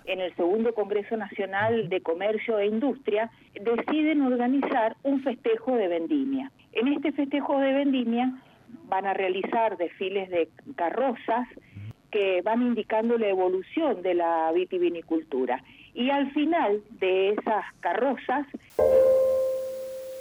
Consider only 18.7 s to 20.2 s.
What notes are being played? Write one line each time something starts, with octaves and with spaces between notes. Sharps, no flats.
C5